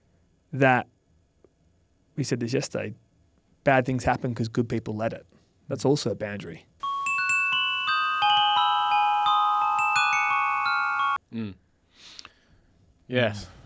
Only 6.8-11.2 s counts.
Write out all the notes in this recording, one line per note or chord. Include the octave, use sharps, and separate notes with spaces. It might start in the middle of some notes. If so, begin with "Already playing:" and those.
C#6
E7
F#6
E7
C6 F#7
D#6 G6
G#5 G7
F#7
G7
B5 E6
G#5
C6 D#6
A5
E7
D6 F#6 D#7
C#7
C#6
F6
C#6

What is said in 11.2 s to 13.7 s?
Mm. Yes.